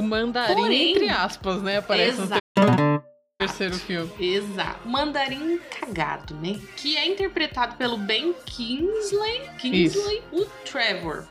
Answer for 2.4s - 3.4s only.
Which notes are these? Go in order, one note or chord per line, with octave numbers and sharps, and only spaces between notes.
G3
G#3
B2
F#3
D3